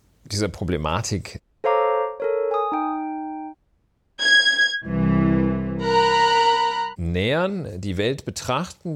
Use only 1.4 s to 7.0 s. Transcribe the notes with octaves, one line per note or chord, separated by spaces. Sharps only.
A4 C5 C#5 F5 A#5 D6
A4 A#4 C#5
G#5 D#6
D#4 G5
G#6
C2 E3
A#4 A#5 B5 F#6